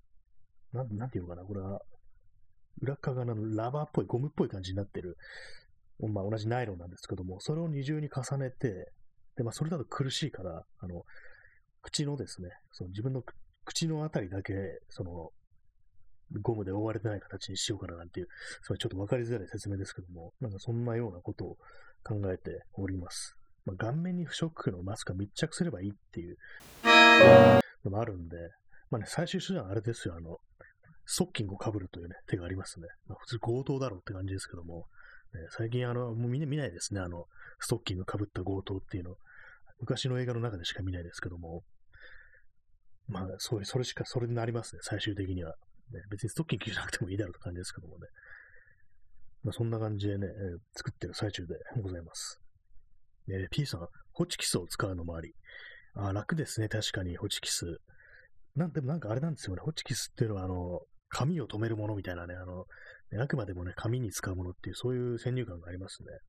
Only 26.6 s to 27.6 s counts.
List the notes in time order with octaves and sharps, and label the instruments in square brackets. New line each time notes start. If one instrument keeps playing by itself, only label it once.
[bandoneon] A#3 [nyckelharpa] E4 D#5
[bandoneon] G2 B2 [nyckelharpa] A#3 [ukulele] C#5